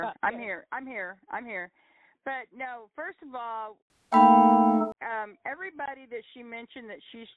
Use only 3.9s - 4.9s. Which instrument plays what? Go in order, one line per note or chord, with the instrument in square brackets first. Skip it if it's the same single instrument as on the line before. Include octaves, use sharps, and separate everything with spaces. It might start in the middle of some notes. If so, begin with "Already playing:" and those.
[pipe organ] A3 D#4 A4 [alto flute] A#3 [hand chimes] G5 B5